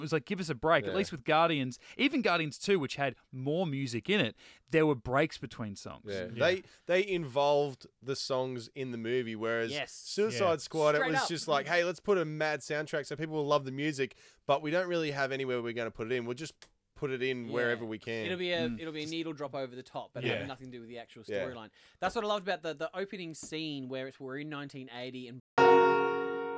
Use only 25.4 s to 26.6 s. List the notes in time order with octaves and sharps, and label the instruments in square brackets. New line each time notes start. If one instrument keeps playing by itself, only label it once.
[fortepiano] C#3 F#4 A#4